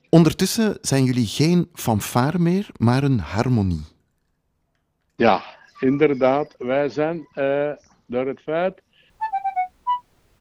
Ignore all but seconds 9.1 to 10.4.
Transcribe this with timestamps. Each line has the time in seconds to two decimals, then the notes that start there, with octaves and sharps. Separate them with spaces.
9.20 A5
9.32 G5
9.43 G5
9.55 F#5
9.86 B5